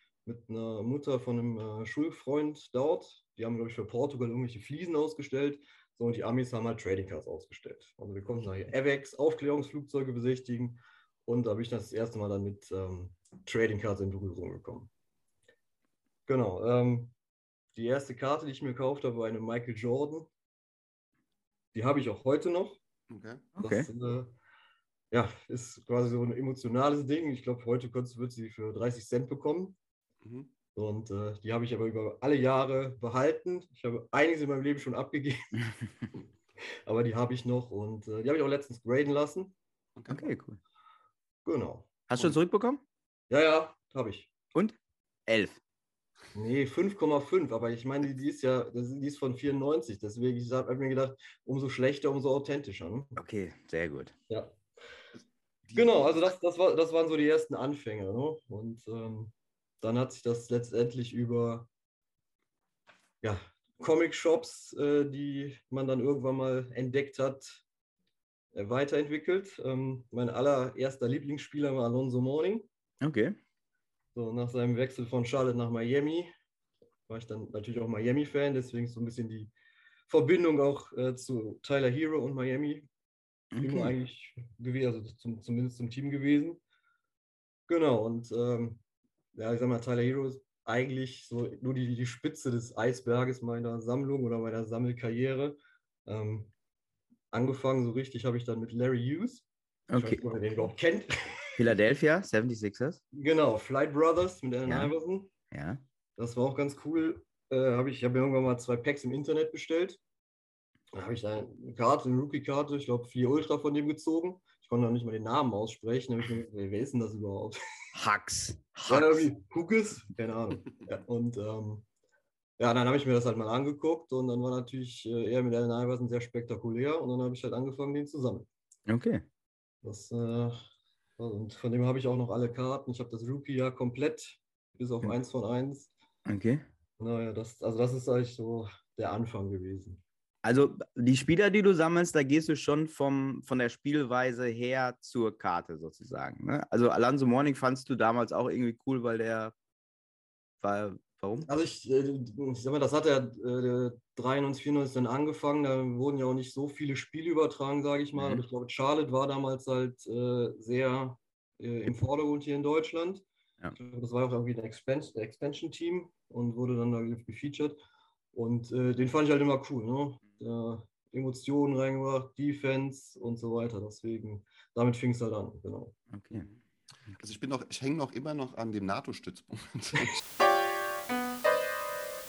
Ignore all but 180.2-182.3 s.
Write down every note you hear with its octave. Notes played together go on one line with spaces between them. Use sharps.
F4 G4 C#5 D5 G5 D6
B3
B4 C5 D5 D#5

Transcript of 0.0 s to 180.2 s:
mit einer Mutter von einem äh, Schulfreund dort. Die haben, glaube ich, für Portugal irgendwelche Fliesen ausgestellt. So, und die Amis haben halt Trading Cards ausgestellt. Also wir konnten da hier AVEX, Aufklärungsflugzeuge besichtigen. Und da bin ich das erste Mal dann mit ähm, Trading Cards in Berührung gekommen. Genau. Ähm, die erste Karte, die ich mir gekauft habe, war eine Michael Jordan. Die habe ich auch heute noch. Okay. Okay. Das äh, ja, ist quasi so ein emotionales Ding. Ich glaube, heute könntest- wird sie für 30 Cent bekommen. Mhm. Und äh, die habe ich aber über alle Jahre behalten. Ich habe einiges in meinem Leben schon abgegeben, aber die habe ich noch und äh, die habe ich auch letztens graden lassen. Okay, cool. Genau. Hast du schon zurückbekommen? Ja, ja, habe ich. Und? Elf. Nee, 5,5, aber ich meine, die, ist ja, die ist von 94, deswegen ich habe mir gedacht, umso schlechter, umso authentischer. Ne? Okay, sehr gut. Ja. Die- Genau, also das, das, war, das waren so die ersten Anfänge. Ne? Und ähm, dann hat sich das letztendlich über ja, Comic-Shops, äh, die man dann irgendwann mal entdeckt hat, äh, weiterentwickelt. Ähm, mein allererster Lieblingsspieler war Alonso Morning. Okay. So, nach seinem Wechsel von Charlotte nach Miami war ich dann natürlich auch Miami-Fan, deswegen so ein bisschen die Verbindung auch äh, zu Tyler Hero und Miami immer Okay. eigentlich gewesen, also zum, zumindest zum Team gewesen. Genau, und ähm, ja, ich sag mal, Tyler Hero ist eigentlich so nur die, die Spitze des Eisberges meiner Sammlung oder meiner Sammelkarriere. Ähm, angefangen so richtig habe ich dann mit Larry Hughes. Ich weiß Okay. nicht, den überhaupt kennt. Philadelphia, 76ers. Genau, Flight Brothers mit Allen Ja. Iverson. Ja. Das war auch ganz cool. Äh, hab ich ich habe mir irgendwann mal zwei Packs im Internet bestellt. Da habe ich da eine Karte, eine Rookie-Karte, ich glaube 4 Ultra von dem gezogen. Ich konnte noch nicht mal den Namen aussprechen. Da hab ich mir, gedacht, wer ist denn das überhaupt? Hux. Ja, Hux. irgendwie Hugis, keine Ahnung. Ja, und ähm, ja, dann habe ich mir das halt mal angeguckt und dann war natürlich äh, er mit Allen Iverson sehr spektakulär und dann habe ich halt angefangen, den zu sammeln. Okay. Das, äh, und von dem habe ich auch noch alle Karten. Ich habe das Rookie-Jahr komplett, bis auf Ja. eins von eins. Okay. Naja, das, also das ist eigentlich so der Anfang gewesen. Also die Spieler, die du sammelst, da gehst du schon vom, von der Spielweise her zur Karte sozusagen. Ne? Also Alonso Morning fandst du damals auch irgendwie cool, weil der war, warum? Also ich, äh, ich sag mal, das hat ja äh, 93, 94 dann angefangen. Da wurden ja auch nicht so viele Spiele übertragen, sage ich mal. Mhm. Aber ich glaube, Charlotte war damals halt äh, sehr äh, im Vordergrund hier in Deutschland. Ja. Ich glaube, das war auch irgendwie ein Expansion- Expansion-Team und wurde dann da gefeatured. Und äh, den fand ich halt immer cool, ne? Da Emotionen reingebracht, Defense und so weiter. Deswegen, damit fing es halt an, genau. Okay. Also ich bin noch, ich hänge noch immer noch an dem NATO-Stützpunkt,